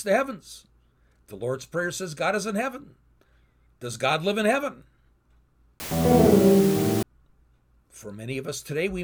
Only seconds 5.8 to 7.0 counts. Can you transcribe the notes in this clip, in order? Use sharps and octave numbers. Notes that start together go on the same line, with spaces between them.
E2
B3
C3 A#3
A3
G#3
F#3 G3
D#3
A2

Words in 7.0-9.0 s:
For many of us today, we